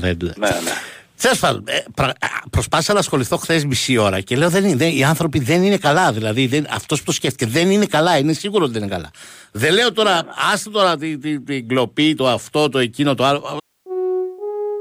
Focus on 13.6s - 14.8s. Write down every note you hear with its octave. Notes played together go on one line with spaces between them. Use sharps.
F#4
G#4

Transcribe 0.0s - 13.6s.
Δεν είναι. Ναι, ναι. Τέλος πάντων, ε, πρα- α, προσπάθησα να ασχοληθώ χθες μισή ώρα και λέω δεν είναι, δεν- οι άνθρωποι δεν είναι καλά. Δηλαδή δεν, αυτός που το σκέφτηκε δεν είναι καλά. Είναι σίγουρο ότι δεν είναι καλά. Δεν λέω τώρα, άστε τώρα την τη, την κλοπή, το αυτό, το εκείνο, το άλλο.